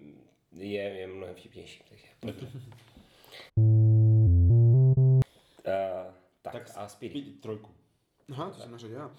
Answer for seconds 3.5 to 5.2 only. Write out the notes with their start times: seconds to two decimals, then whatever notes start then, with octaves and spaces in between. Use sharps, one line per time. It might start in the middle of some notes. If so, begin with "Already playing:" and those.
3.57 A2
4.27 F2
4.50 A#2
4.74 C3
4.97 C3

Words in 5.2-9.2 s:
tak, tak a Spirit. Pi- Trojku. Aha, to jsem na řadě já.